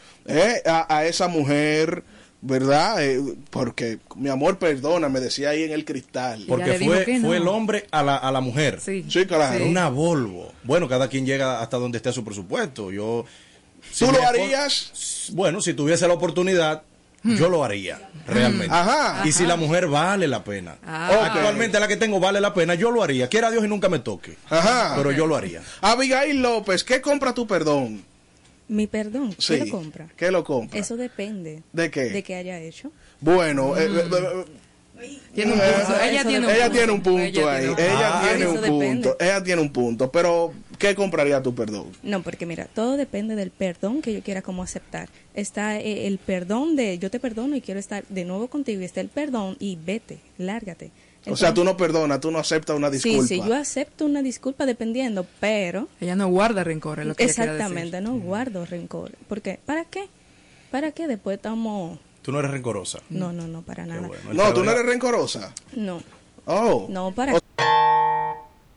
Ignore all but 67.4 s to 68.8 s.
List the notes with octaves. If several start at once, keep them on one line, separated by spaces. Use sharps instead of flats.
D#3 G#5 A5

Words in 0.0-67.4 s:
eh, a, a esa mujer? ¿Verdad? Eh, porque, mi amor, perdona, me decía ahí en el cristal. Porque fue, no. fue el hombre a la, a la mujer. Sí. Sí, claro. Una Volvo. Bueno, cada quien llega hasta donde esté su presupuesto. Yo. si ¿Tú lo harías? Bueno, si tuviese la oportunidad, yo lo haría, realmente. Ajá. Y si la mujer vale la pena. Ah. Actualmente la que tengo vale la pena, yo lo haría. Quiera Dios y nunca me toque. Ajá. Pero yo lo haría. Abigail López, ¿qué compra tu perdón? Mi perdón, Sí. ¿qué lo compra? ¿Qué lo compra? Eso depende. ¿De qué? De qué haya hecho. Bueno, eh, eh, eh, Tiene un punto. Ella tiene un ella punto. tiene un punto Ella ahí. tiene Ella Ah, tiene un depende. punto. Ella tiene un punto. Pero, ¿qué compraría tu perdón? No, porque mira, todo depende del perdón que yo quiera como aceptar. Está eh, el perdón de yo te perdono y quiero estar de nuevo contigo. Y está el perdón y vete, lárgate. O sea, tú no perdonas, tú no aceptas una disculpa. Sí, sí, yo acepto una disculpa dependiendo, pero Ella no guarda rencor, es lo que exactamente decir. no guardo rencor. Porque, ¿para qué? ¿Para qué después estamos... Tú no eres rencorosa. No, no, no, para nada. bueno. No, tú no eres rencorosa. No. Oh. No, ¿para O qué?